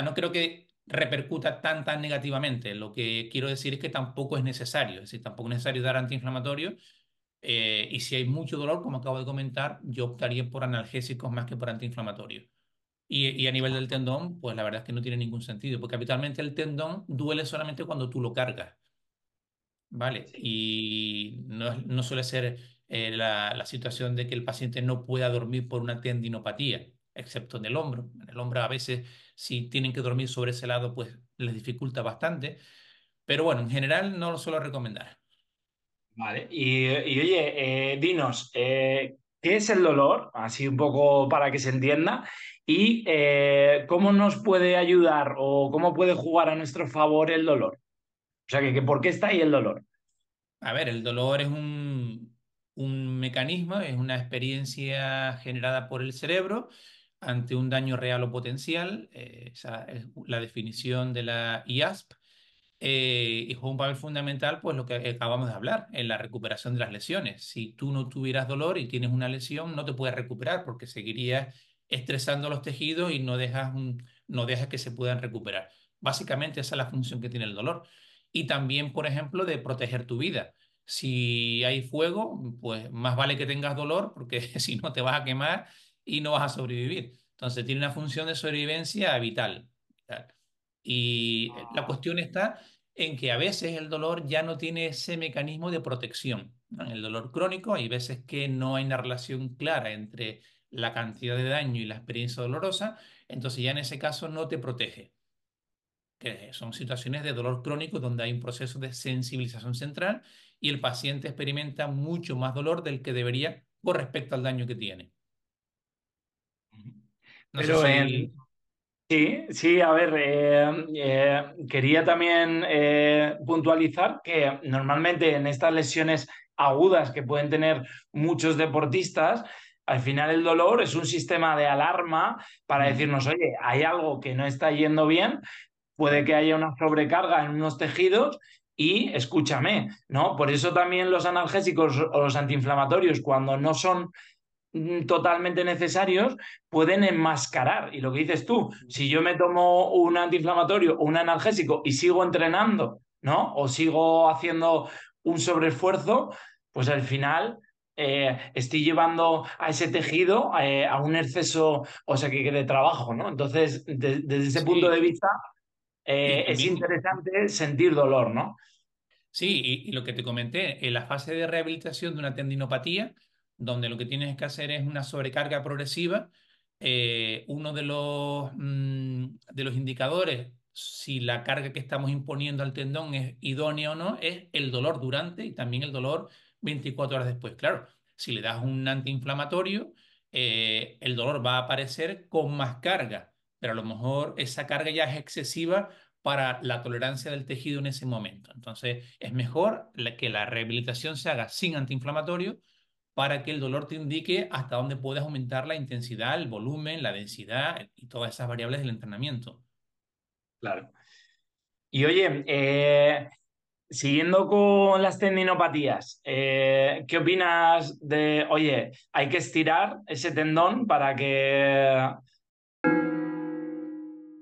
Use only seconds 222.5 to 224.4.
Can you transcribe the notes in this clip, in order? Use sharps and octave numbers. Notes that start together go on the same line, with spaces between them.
E3 F3 B3 D#4